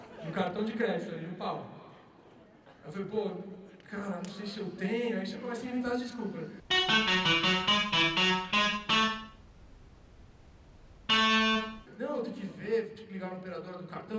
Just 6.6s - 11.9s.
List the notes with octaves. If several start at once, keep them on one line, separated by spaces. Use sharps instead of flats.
F#4
A3
F#3
E3
F#3
G#3
E3
F#3
G#3
A3
A3